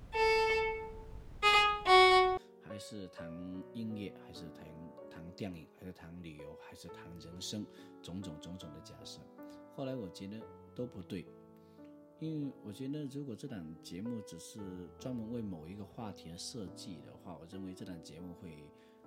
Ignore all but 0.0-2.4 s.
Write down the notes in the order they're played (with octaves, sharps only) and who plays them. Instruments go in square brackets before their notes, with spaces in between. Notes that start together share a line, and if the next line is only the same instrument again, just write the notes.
[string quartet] A4
G#4
F#4